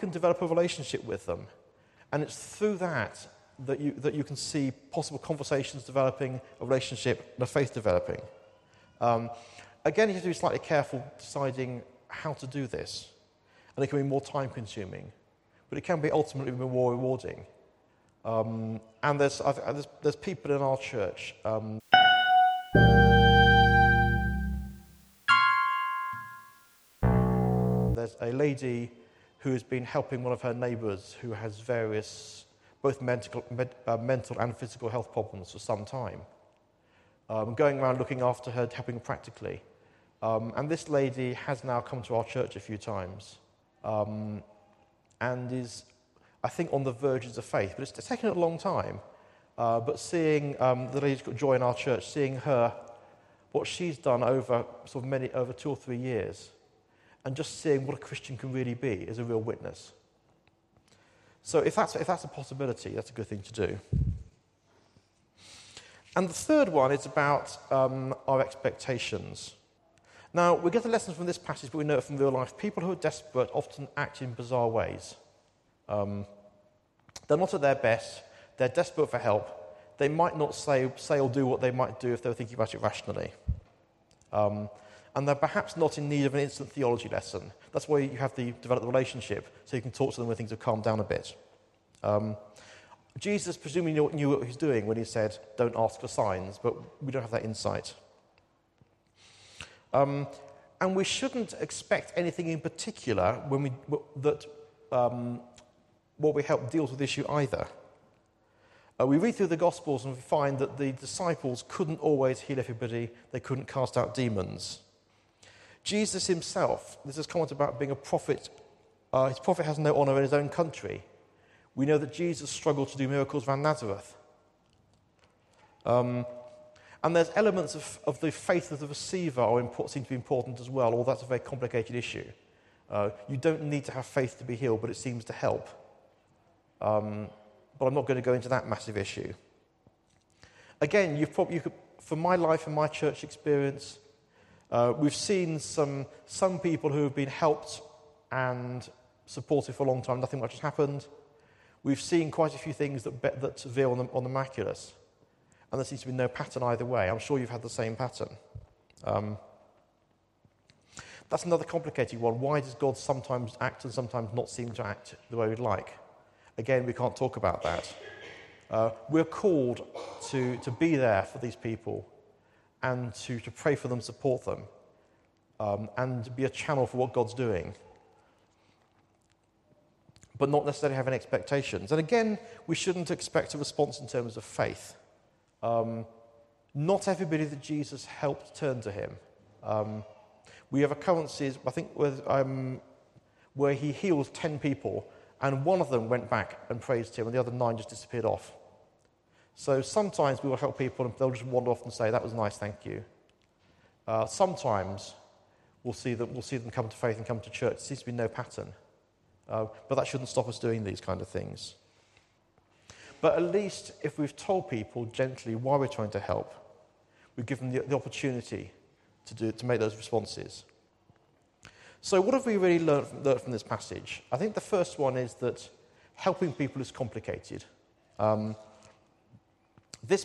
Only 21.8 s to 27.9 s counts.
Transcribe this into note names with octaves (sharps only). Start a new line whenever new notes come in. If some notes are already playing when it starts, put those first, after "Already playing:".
F#5
C2 A#2 E3 G3 G5 G6
C6 C#6 F6 G#6
B1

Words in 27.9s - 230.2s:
there's a lady who has been helping one of her neighbours who has various, both mental, med, uh, mental and physical health problems for some time. Um, going around looking after her, helping practically. Um, and this lady has now come to our church a few times um, and is, I think, on the verges of faith. But it's taken a long time. Uh, but seeing um, the lady join our church, seeing her what she's done over sort of many over two or three years, and just seeing what a Christian can really be is a real witness. So if that's, if that's a possibility, that's a good thing to do. And the third one is about um, our expectations. Now, we get the lessons from this passage, but we know it from real life. People who are desperate often act in bizarre ways. Um, they're not at their best, they're desperate for help, they might not say, say or do what they might do if they were thinking about it rationally. Um, and they're perhaps not in need of an instant theology lesson. That's why you have to develop the relationship, so you can talk to them when things have calmed down a bit. Um, Jesus presumably knew, knew what he was doing when he said, Don't ask for signs, but we don't have that insight. Um, and we shouldn't expect anything in particular when we, that um, what we help deals with the issue either. Uh, we read through the Gospels and we find that the disciples couldn't always heal everybody, they couldn't cast out demons. Jesus himself, this is comment about being a prophet, uh, his prophet has no honour in his own country. We know that Jesus struggled to do miracles around Nazareth. Um, And there's elements of, of the faith of the receiver are import, seem to be important as well, or that's a very complicated issue. Uh, you don't need to have faith to be healed, but it seems to help. Um, but I'm not going to go into that massive issue. Again, you've probably, you could, my life and my church experience, uh, we've seen some, some people who have been helped and supported for a long time, nothing much has happened. We've seen quite a few things that, that veer on the, on the miraculous. And there seems to be no pattern either way. I'm sure you've had the same pattern. Um, that's another complicated one. Why does God sometimes act and sometimes not seem to act the way we'd like? Again, we can't talk about that. Uh, we're called to, to be there for these people and to, to pray for them, support them, um, and be a channel for what God's doing. But not necessarily having expectations. And again, we shouldn't expect a response in terms of faith. Um, not everybody that Jesus helped turned to him. Um, we have occurrences, I think, um, where he healed 10 people, and one of them went back and praised him, and the other nine just disappeared off. So sometimes we will help people and they'll just wander off and say, That was nice, thank you. Uh, sometimes we'll see, them, we'll see them come to faith and come to church. There seems to be no pattern. Uh, but that shouldn't stop us doing these kind of things. But at least if we've told people gently why we're trying to help, we've given them the, the opportunity to, do, to make those responses. So, what have we really learned from, learned from this passage? I think the first one is that helping people is complicated. Um, this